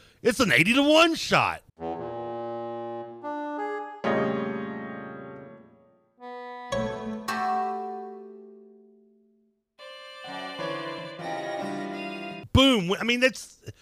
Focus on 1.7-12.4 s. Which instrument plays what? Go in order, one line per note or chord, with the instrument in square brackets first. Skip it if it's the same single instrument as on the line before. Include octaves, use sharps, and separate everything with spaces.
[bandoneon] E2
A#2
D4
G#4
[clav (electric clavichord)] F2 A#2 C#3 [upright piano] G3 D#5 [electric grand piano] A3 C#5
[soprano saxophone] B3
[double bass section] A3 [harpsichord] C#5
[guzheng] A3 F#4 G4 A4 B4
[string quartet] C5 D5
[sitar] F#2 A#2 [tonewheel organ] F#5 D6
[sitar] D3 F3 [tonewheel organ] E3 C6 [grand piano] B4 C#5
[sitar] F2 C#3 G3 [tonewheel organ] E3 F4 [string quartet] B3 A#6
[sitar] F3 F#4 [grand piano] G3 D4
[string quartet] F5 D#6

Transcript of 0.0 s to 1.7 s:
It's an eighty to one shot.